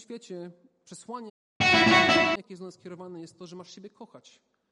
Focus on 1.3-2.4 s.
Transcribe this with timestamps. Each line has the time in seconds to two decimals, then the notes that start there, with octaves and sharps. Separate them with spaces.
1.61 F#4
1.74 E4
1.87 E4
1.92 F#4
2.09 E4